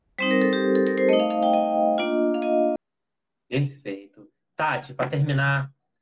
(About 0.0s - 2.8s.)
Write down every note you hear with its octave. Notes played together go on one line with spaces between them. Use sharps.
G3 C4 D#4 C5
A#4
A4
G4
A4
A#4
C5
A3 D#4 D#5
F5
F5
G5
D#5
A#3 D4 F4
F5
D#5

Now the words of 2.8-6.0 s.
Perfeito. Tati, para terminar,